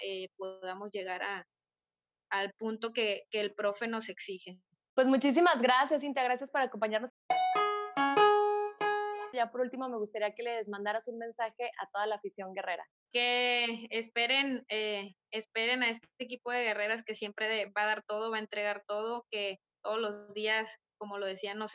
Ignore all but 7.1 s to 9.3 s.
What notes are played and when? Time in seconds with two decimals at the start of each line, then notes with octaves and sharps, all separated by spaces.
7.30 F#5
7.55 G#4
7.97 C#4
8.17 G#4
8.81 G#4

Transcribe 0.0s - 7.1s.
eh, podamos llegar a, al punto que, que el profe nos exige. Pues muchísimas gracias, Cintia. Gracias por acompañarnos.